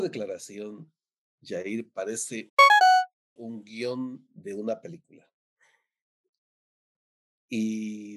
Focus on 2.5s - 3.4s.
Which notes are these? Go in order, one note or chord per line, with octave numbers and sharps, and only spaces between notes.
C#6
G#5
F#5